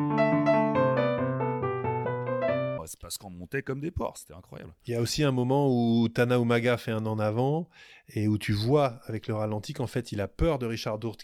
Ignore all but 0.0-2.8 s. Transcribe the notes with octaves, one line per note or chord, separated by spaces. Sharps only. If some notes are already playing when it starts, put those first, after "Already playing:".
Already playing: D3
A3
E5
D3
E5
A3
C3 C5
B3 D5
C3 C5
B3 A4
B2 G4
B2 A4
B2 B4
B3 C5
E5
C3 D5